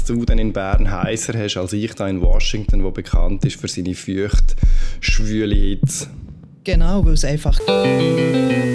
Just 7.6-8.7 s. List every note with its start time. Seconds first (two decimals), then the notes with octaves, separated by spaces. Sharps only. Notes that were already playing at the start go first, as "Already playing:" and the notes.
Already playing: A4
7.68 G3 B4
7.84 C3
8.00 E3
8.18 C3
8.34 C4
8.50 B2